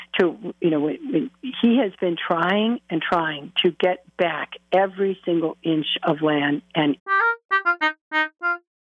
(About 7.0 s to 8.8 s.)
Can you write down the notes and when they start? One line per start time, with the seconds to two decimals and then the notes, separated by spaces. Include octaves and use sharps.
7.08 G4
7.21 A#4
7.51 G4
7.66 F4
7.81 D#4
8.12 D#4
8.43 F4